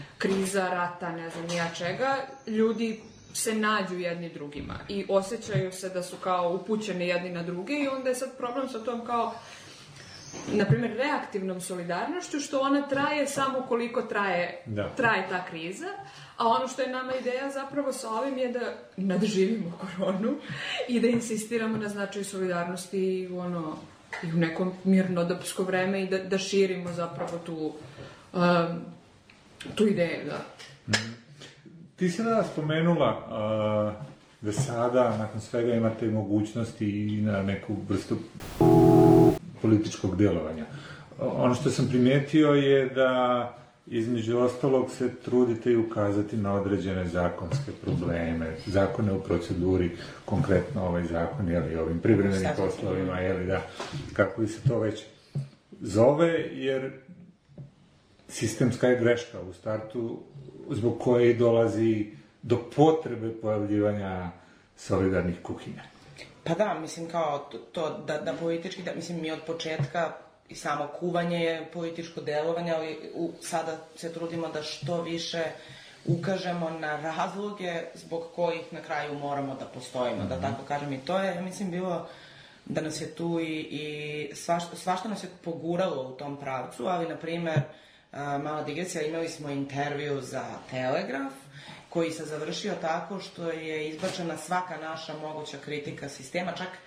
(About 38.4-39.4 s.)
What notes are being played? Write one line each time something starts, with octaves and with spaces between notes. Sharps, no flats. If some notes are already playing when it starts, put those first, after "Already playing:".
B2 D#3 E3 E4 F#4 G#4